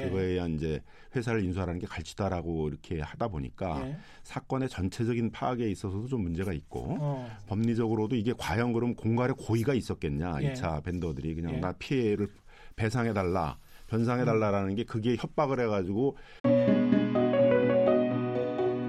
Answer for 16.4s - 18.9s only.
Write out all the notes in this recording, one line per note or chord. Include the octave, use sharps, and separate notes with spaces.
B2 C#5
G#3
G#3
F#4 D#5
C#5
B2
B4
B2
C#5
F#4 D#5
B2
B3
F#4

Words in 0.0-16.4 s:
그거에 의한 이제 회사를 인수하라는 게 갈치다라고 이렇게 하다 보니까 예. 사건의 전체적인 파악에 있어서도 좀 문제가 있고 어. 법리적으로도 이게 과연 그럼 공갈의 고의가 있었겠냐. 예. 2차 벤더들이 그냥 예. 나 피해를 배상해 달라. 변상해 달라라는 게 그게 협박을 해 가지고